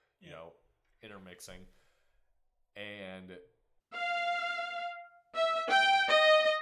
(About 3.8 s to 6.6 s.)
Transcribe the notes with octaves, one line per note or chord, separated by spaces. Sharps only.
F5
E5
G5
D#5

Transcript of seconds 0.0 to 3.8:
you know intermixing and